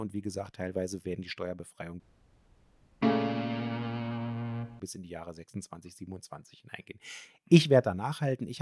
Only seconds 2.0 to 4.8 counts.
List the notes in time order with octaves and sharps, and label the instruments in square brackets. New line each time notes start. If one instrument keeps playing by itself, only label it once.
[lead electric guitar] A#2 [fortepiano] C#3 [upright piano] A3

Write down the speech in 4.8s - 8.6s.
bis in die Jahre 26, 27 hineingehen. Ich werde da nachhalten. Ich